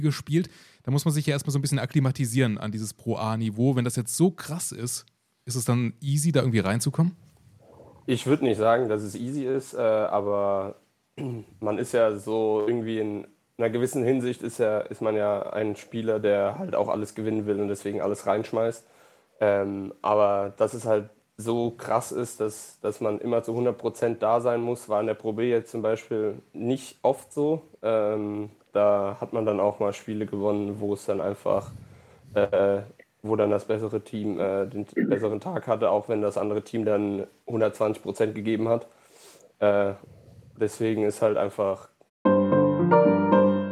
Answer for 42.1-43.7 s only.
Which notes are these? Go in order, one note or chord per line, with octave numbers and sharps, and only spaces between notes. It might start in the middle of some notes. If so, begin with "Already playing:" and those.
G2 C5
D3 C5
F3
A#4 D5
G2
G2 C5